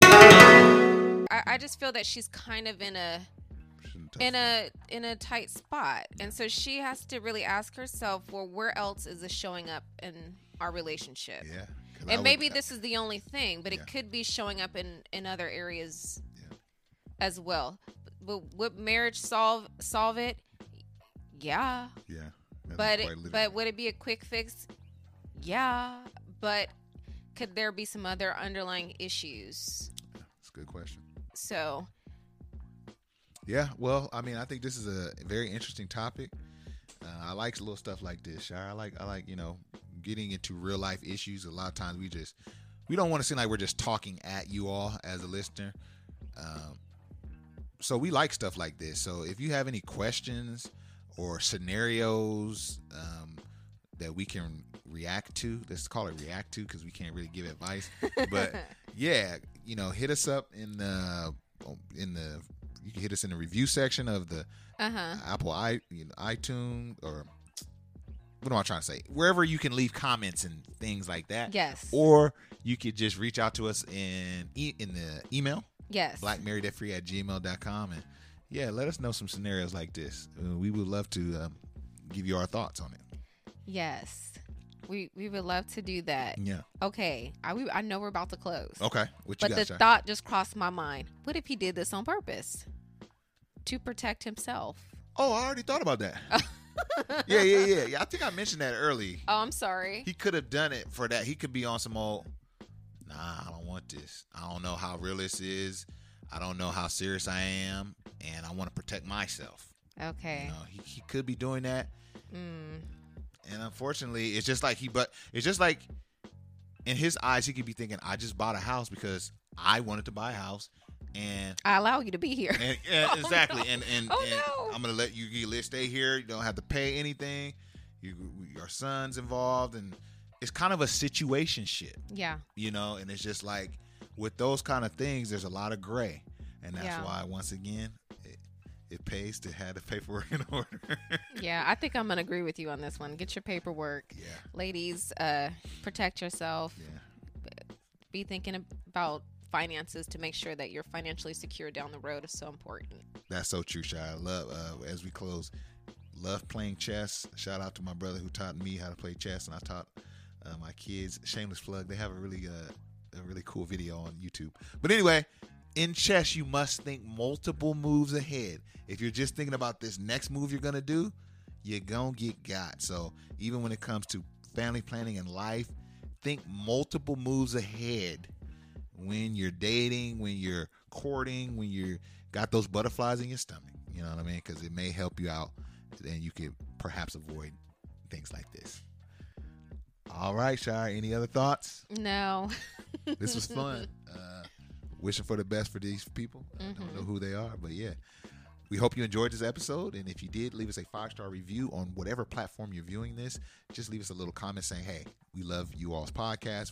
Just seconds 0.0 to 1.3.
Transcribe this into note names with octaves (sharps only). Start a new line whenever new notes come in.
F#4
G#3
A3
F#3
B3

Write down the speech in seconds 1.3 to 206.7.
I, I just feel that she's kind of in a in a in a tight spot. And so she has to really ask herself, well, where else is this showing up in our relationship? yeah And would- maybe this is the only thing, but Yeah. it could be showing up in in other areas Yeah. as well. But would marriage solve solve it? Yeah. yeah But it, but would it be a quick fix? Yeah. But could there be some other underlying issues? That's a good question So Yeah, well, I mean, I think this is a very interesting topic. Uh, I like little stuff like this. I like, I like, you know, getting into real life issues. A lot of times we just, we don't want to seem like we're just talking at you all as a listener. Um, so we like stuff like this. So if you have any questions or scenarios um, that we can react to, let's call it react to because we can't really give advice. But yeah, you know, hit us up in the in the you can hit us in the review section of the uh-huh. Apple i you know, iTunes or what am I trying to say? Wherever you can leave comments and things like that. Yes. Or you could just reach out to us in e- in the email Yes. blackmarriedfree at gmail.com and yeah let us know some scenarios like this uh, we would love to um, give you our thoughts on it Yes. We we would love to do that. yeah Okay. I we, I know we're about to close. okay But got the Shy? thought just crossed my mind. What if he did this on purpose? To protect himself. oh i already thought about that yeah yeah yeah yeah i think i mentioned that early Oh, I'm sorry. he could have done it for that he could be on some old nah i don't want this i don't know how real this is i don't know how serious i am and i want to protect myself Okay. You know, he, he could be doing that. Mm. And unfortunately, it's just like he, but it's just like in his eyes, he could be thinking, I just bought a house because I wanted to buy a house. And, I allow you to be here. and, and exactly. And, and, Oh, and no. I'm to let you, you stay here. You don't have to pay anything. You, your son's involved. And it's kind of a situation shit, yeah. you know? And it's just like with those kind of things, there's a lot of gray. And that's Yeah. why, once again, it, it pays to have the paperwork in order. Yeah, I think I'm gonna agree with you on this one. Get your paperwork. Yeah. Ladies, uh, protect yourself. yeah. Be thinking about finances to make sure that you're financially secure down the road is so important. That's so true, Shy. I love uh, as we close. Love playing chess. Shout out to my brother who taught me how to play chess, and I taught uh, my kids. Shameless plug. They have a really uh, a really cool video on YouTube. But anyway, in chess, you must think multiple moves ahead. If you're just thinking about this next move you're gonna do, you're gonna get got. So even when it comes to family planning and life, think multiple moves ahead when you're dating, when you're courting, when you're got those butterflies in your stomach. You know what I mean? Because it may help you out, and you could perhaps avoid things like this. All right, Shire. Any other thoughts? No. This was fun. Uh, wishing for the best for these people. I don't know who they are, but yeah. We hope you enjoyed this episode. And if you did, leave us a five star review on whatever platform you're viewing this. Just leave us a little comment saying, hey, we love you all's podcast.